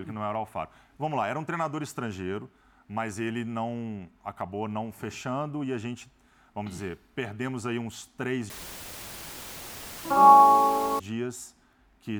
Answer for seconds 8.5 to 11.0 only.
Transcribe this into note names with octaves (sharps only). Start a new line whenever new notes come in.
E4
C#4
G3
A3